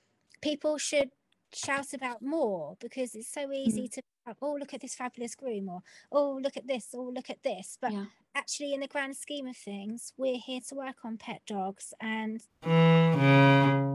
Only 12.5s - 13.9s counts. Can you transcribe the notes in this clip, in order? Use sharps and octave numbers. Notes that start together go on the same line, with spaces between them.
E3
C#3